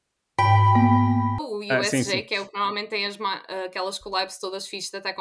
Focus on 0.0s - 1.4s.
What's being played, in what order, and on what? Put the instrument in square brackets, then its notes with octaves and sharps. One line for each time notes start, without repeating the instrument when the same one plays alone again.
[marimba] G#2 [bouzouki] G5 [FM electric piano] B5
[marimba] A#3 B3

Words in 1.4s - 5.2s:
o USJ, ah, sim, sim. que é o que normalmente tem as, aquelas collabs todas fixas da Attack